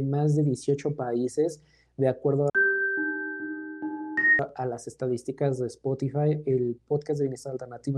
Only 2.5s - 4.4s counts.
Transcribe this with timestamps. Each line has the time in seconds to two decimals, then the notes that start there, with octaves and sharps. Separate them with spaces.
2.55 G4 G6
2.97 D#4
3.40 D#4
3.82 D#4
4.17 A#6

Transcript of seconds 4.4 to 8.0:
a, a las estadísticas de Spotify, el podcast de Bienestar Alternativo